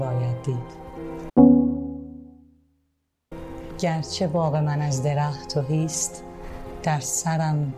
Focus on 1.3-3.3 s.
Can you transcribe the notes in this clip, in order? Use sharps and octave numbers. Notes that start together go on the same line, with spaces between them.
D#2 B3 C#4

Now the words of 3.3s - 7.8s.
گرچه باغ من از درخت توهیست در سرم